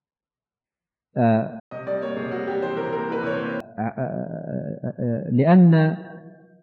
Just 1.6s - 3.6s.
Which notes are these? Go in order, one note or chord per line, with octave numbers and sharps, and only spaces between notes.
C3 D#5
G3 D5
A#3 C#5
C3 G#4
G3 F#4
G3 G4
E3 C5
C3 A#4
A#3 A#4
E3 B4
C3 C#5
C5
A#3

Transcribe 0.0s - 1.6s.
آه،